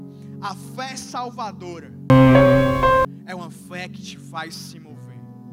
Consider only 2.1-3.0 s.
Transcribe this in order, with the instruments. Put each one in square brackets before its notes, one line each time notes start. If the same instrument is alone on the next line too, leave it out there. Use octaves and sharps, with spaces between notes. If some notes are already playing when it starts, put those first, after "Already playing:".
Already playing: [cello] C3 [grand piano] C5
[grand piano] C#5
C5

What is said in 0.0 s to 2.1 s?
A fé salvadora